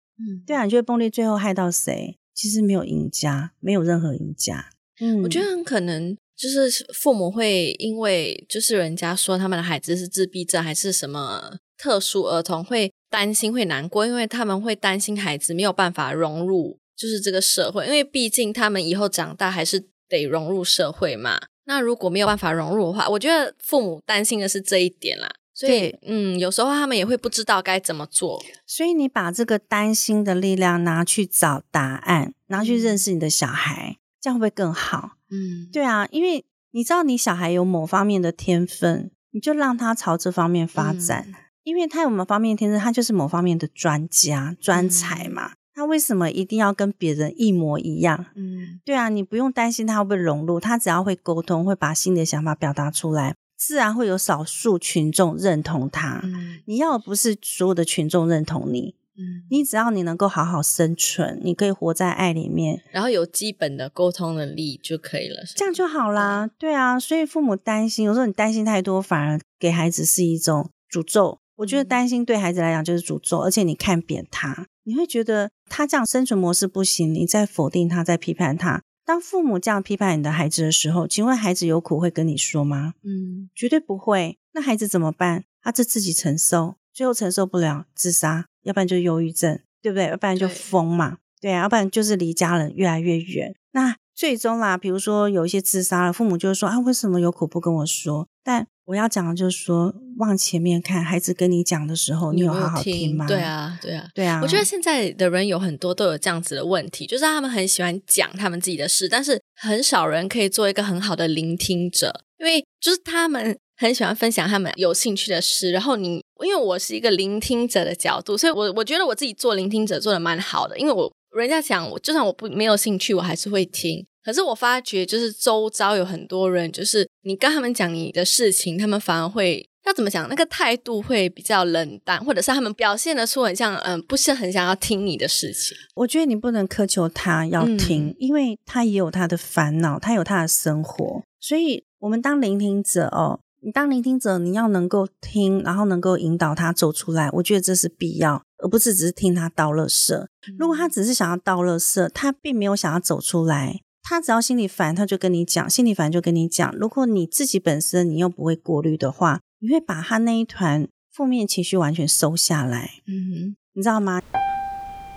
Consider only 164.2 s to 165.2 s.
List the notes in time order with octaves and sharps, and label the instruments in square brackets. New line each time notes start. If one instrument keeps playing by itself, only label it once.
[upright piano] G5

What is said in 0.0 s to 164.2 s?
嗯，对啊，你就会崩裂，最后害到谁？其实没有赢家，没有任何赢家。嗯，我觉得很可能就是父母会因为就是人家说他们的孩子是自闭症还是什么特殊儿童会。担心会难过，因为他们会担心孩子没有办法融入，就是这个社会。因为毕竟他们以后长大还是得融入社会嘛。那如果没有办法融入的话，我觉得父母担心的是这一点啦。所以，嗯，有时候他们也会不知道该怎么做。所以你把这个担心的力量拿去找答案，拿去认识你的小孩，这样会不会更好？嗯，对啊，因为你知道你小孩有某方面的天分。你就让他朝这方面发展，因为他有某方面天分，他就是某方面的专家专才嘛。他为什么一定要跟别人一模一样？嗯，对啊，你不用担心他会不会融入，他只要会沟通，会把新的想法表达出来，自然会有少数群众认同他。嗯，你要不是所有的群众认同你，嗯，你只要你能够好好生存，你可以活在爱里面，然后有基本的沟通能力就可以了，这样就好啦。对啊，所以父母担心，有时候你担心太多，反而给孩子是一种诅咒。我觉得担心对孩子来讲就是诅咒，而且你看扁他。你会觉得他这样生存模式不行，你在否定他，在批判他。当父母这样批判你的孩子的时候，请问孩子有苦会跟你说吗？嗯，绝对不会。那孩子怎么办？他就自己承受，最后承受不了自杀，要不然就忧郁症，对不对？要不然就疯嘛，对啊，要不然就是离家人越来越远。那最终啦，比如说有一些自杀了，父母就说啊，为什么有苦不跟我说？但我要讲的就是说，往前面看，孩子跟你讲的时候，你有好好听吗？对啊，对啊，对啊。我觉得现在的人有很多都有这样子的问题，就是他们很喜欢讲他们自己的事，但是很少人可以做一个很好的聆听者，因为就是他们很喜欢分享他们有兴趣的事，然后你因为我是一个聆听者的角度，所以我我觉得我自己做聆听者做的蛮好的，因为我人家讲我就算我不没有兴趣，我还是会听。可是我发觉，就是周遭有很多人，就是你跟他们讲你的事情，他们反而会要怎么讲？那个态度会比较冷淡，或者是他们表现的出很像，嗯，不是很想要听你的事情。我觉得你不能苛求他要听，因为他也有他的烦恼，他有他的生活。所以，我们当聆听者哦，你当聆听者，你要能够听，然后能够引导他走出来。我觉得这是必要，而不是只是听他倒乐色。如果他只是想要倒乐色，他并没有想要走出来。他只要心里烦，他就跟你讲；心里烦就跟你讲。如果你自己本身你又不会过滤的话，你会把他那一团负面情绪完全收下来。嗯，你知道吗？